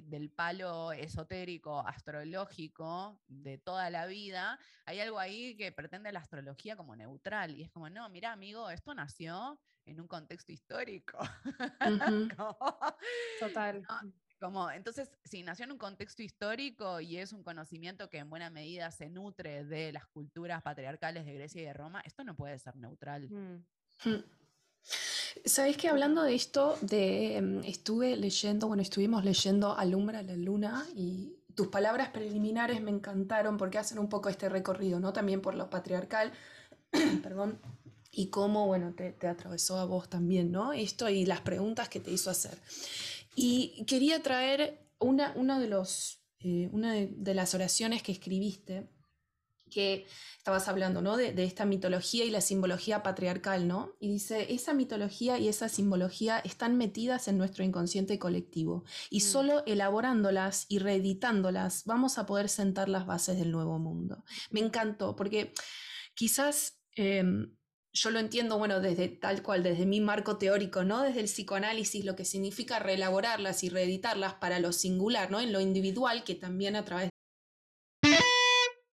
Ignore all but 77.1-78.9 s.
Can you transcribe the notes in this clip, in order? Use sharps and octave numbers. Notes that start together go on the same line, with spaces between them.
D4
E4
B4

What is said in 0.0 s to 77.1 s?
del palo esotérico, astrológico, de toda la vida, hay algo ahí que pretende la astrología como neutral. Y es como, no, mira, amigo, esto nació en un contexto histórico. Total. Como, entonces, si nació en un contexto histórico y es un conocimiento que en buena medida se nutre de las culturas patriarcales de Grecia y de Roma, esto no puede ser neutral. Mm. Mm. Sabes que hablando de esto, de, em, estuve leyendo, bueno, estuvimos leyendo Alumbra la Luna y tus palabras preliminares me encantaron porque hacen un poco este recorrido, ¿no? También por lo patriarcal, perdón, y cómo, bueno, te, atravesó a vos también, ¿no? Esto y las preguntas que te hizo hacer. Y quería traer una, de, los, eh, una de las oraciones que escribiste, que estabas hablando, ¿no? De, esta mitología y la simbología patriarcal, ¿no? Y dice, esa mitología y esa simbología están metidas en nuestro inconsciente colectivo y mm. solo elaborándolas y reeditándolas vamos a poder sentar las bases del nuevo mundo. Me encantó porque quizás... Em, yo lo entiendo, bueno, desde tal cual, desde mi marco teórico, ¿no? Desde el psicoanálisis, lo que significa reelaborarlas y reeditarlas para lo singular, ¿no? En lo individual, que también a través